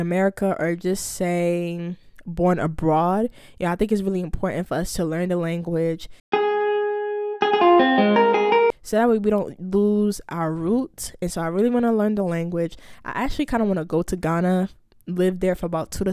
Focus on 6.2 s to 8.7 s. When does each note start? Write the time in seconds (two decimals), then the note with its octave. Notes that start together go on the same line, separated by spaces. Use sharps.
6.33 G#4
7.42 G#4
7.53 G#4
7.61 F4
7.79 C4
7.98 G#3
8.16 A#4
8.34 G#4
8.52 A#4